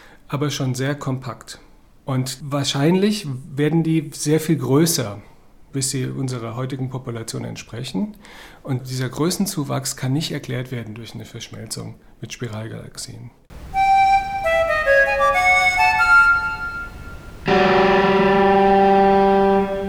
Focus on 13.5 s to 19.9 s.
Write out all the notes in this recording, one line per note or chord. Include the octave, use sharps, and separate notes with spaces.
G5
E5
D#5
C#5
G#5
D6
F#5
A5
F6
G3 F#4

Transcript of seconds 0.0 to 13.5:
aber schon sehr kompakt. Und wahrscheinlich werden die sehr viel größer, bis sie unserer heutigen Population entsprechen. Und dieser Größenzuwachs kann nicht erklärt werden durch eine Verschmelzung mit Spiralgalaxien.